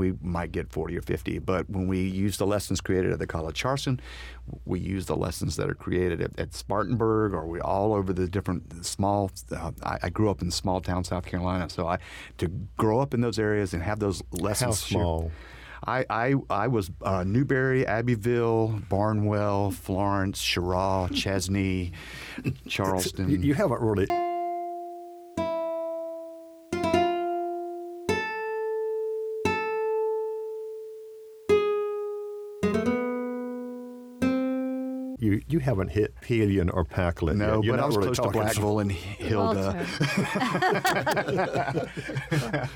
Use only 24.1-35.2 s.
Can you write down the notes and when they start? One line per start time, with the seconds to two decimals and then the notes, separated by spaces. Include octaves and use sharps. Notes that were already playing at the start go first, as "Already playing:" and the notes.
Already playing: F4
25.37 E4
26.72 F4
26.83 E4
26.94 F4
28.09 A4
29.45 A4
31.49 G#4
32.63 G#3
32.74 A3
32.86 B3
34.22 C4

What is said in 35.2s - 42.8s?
you, you haven't hit Pelion or Pacolet. No, yet. but I was really close to Blackville and Hilda. Walter,